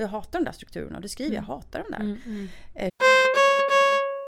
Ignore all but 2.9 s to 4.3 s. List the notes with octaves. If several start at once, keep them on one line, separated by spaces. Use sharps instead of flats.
C5
C#5
C#5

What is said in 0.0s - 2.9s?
jag hatar de där strukturerna. Och det skriver jag, jag mm. hatar de där mm, mm. Eh,